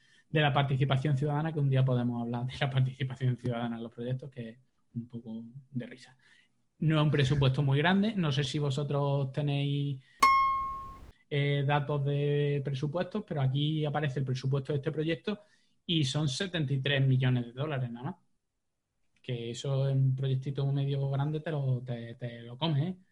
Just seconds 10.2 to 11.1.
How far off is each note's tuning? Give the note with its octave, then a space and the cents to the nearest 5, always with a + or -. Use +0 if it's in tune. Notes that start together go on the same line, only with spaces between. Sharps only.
C#6 -45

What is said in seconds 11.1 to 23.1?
eh, datos de presupuestos, pero aquí aparece el presupuesto de este proyecto y son 73 millones de dólares nada más. Que eso en un proyectito medio grande te lo, te, te lo comes, ¿eh?